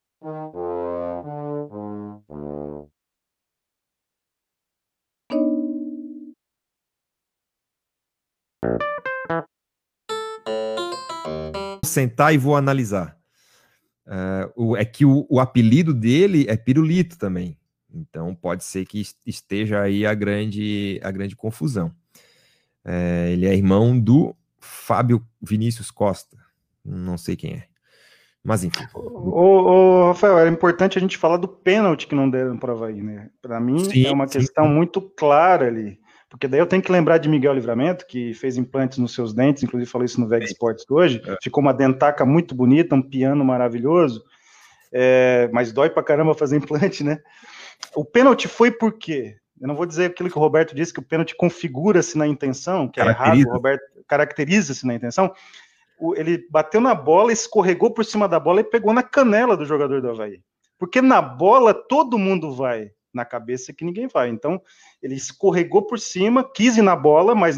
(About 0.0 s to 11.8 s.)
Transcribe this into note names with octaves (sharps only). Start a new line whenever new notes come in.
D#3
F2
D3
G#2
D2
B3 D4 D#4 C#5 D#5
A#1
D5
C5
E3
A4
A2
F4
C5
E4
D#2
G3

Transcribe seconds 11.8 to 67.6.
sentar e vou analisar. Uh, o, é que o, o, apelido dele é Pirulito também. Então pode ser que esteja aí a grande, a grande confusão. É, ele é irmão do Fábio Vinícius Costa. Não sei quem é. Mas enfim. Ô, ô, Rafael, é importante a gente falar do pênalti que não deram para o Havaí, né? Para mim sim, é uma sim. questão muito clara ali. Porque daí eu tenho que lembrar de Miguel Livramento, que fez implantes nos seus dentes, inclusive falou isso no Veg Sports hoje. É. Ficou uma dentaca muito bonita, um piano maravilhoso. É, mas dói pra caramba fazer implante, né? O pênalti foi por quê? Eu não vou dizer aquilo que o Roberto disse, que o pênalti configura-se na intenção, que é errado, o Roberto caracteriza-se na intenção. Ele bateu na bola, escorregou por cima da bola e pegou na canela do jogador do Havaí. Porque na bola todo mundo vai na cabeça que ninguém vai. Então, ele escorregou por cima, quis ir na bola, mas